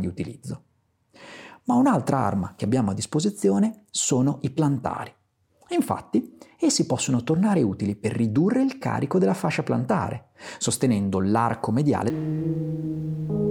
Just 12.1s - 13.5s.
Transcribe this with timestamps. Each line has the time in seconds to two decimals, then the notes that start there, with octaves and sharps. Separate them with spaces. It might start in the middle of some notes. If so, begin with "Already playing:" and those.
Already playing: D#3
12.38 E3
12.83 D#3
13.29 G#3